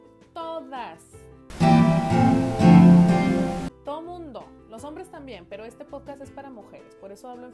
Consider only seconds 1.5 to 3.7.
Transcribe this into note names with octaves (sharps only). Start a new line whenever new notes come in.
E3 G3 A#3 E4 G4
A#2 A3 C4
D3 F3 A3 C4 E4
G3 C4 F4